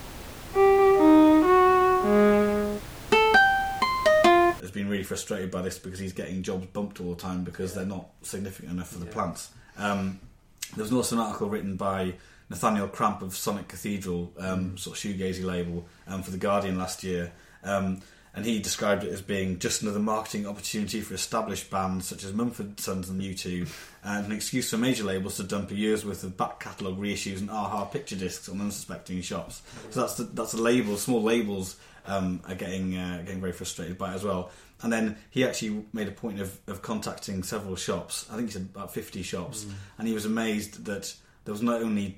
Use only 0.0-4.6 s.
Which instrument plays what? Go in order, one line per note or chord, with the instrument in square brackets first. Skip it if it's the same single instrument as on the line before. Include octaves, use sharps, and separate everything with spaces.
[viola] G4
D#4
F#4
G#3
[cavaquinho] A4
G5
C6
D#5
F4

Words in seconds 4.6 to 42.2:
has been really frustrated by this because he's getting jobs bumped all the time because they're not significant enough for the Yeah. plants. There was also an article written by Nathaniel Cramp of Sonic Cathedral, um, sort of shoegazy label, um, for the Guardian last year, um, and he described it as being just another marketing opportunity for established bands such as Mumford Sons and U2, and an excuse for major labels to dump a year's worth of back catalogue reissues and a-ha picture discs on unsuspecting shops. So that's the, that's the labels, small labels um, are getting uh, getting very frustrated by it as well. And then he actually made a point of, of contacting several shops. I think he said about fifty shops, and he was amazed that there was not only